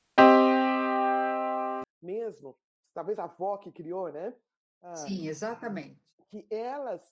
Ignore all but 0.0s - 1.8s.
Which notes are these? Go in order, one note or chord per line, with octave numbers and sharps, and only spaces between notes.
C4 G4 D#5